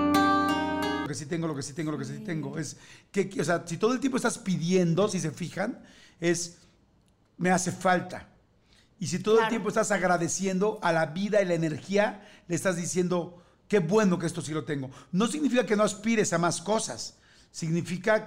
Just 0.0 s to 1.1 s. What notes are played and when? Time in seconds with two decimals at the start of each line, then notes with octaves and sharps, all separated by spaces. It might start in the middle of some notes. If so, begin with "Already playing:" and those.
Already playing: F2 G3 D4
0.14 G4
0.48 D#4
0.82 G#4